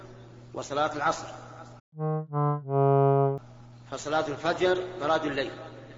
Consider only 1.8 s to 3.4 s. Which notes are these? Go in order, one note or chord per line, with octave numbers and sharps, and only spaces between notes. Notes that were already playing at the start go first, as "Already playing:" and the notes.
D#3
D3
C#3